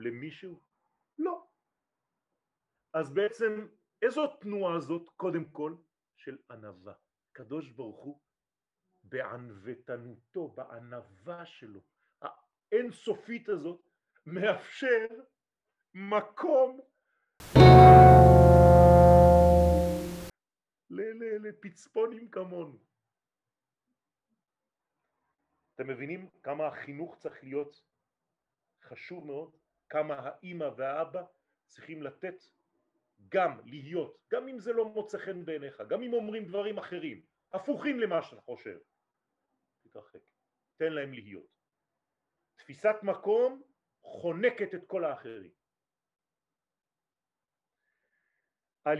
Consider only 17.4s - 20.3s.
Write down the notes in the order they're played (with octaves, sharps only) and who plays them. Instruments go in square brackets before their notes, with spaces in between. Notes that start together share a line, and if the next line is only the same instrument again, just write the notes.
[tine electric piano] D#2 D#4 C#5 [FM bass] C3 [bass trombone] F3 [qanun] A3 F#4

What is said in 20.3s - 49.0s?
לפצפונים כמונו. אתם מבינים כמה החינוך צריך להיות חשוב מאוד, כמה האימא והאבא צריכים לתת גם להיות, גם אם זה לא מוצא חן בעיניך, גם אם אומרים דברים אחרים, הפוכים למה שאתה חושב, תתרחק, תן להם להיות. תפיסת מקום חונקת את כל האחרים. על